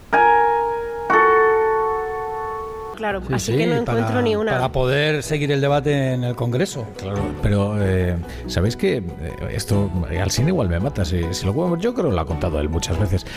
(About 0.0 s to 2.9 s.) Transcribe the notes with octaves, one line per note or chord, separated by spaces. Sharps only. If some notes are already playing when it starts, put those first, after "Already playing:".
A#4 G#5
F#4 A4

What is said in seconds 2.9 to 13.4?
Claro, Sí, así sí, que no para- encuentro ni una. Para poder seguir el debate en el Congreso. Claro, pero eh, ¿sabéis que eh, esto eh, Alsina igual me mata? Si, si lo yo creo que lo ha contado él muchas veces.